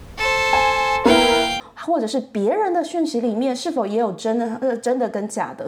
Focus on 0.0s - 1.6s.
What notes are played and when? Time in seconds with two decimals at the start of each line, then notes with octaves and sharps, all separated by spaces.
0.18 A4 C5
0.53 G#5
1.05 A#3 B3 E4 F5 G5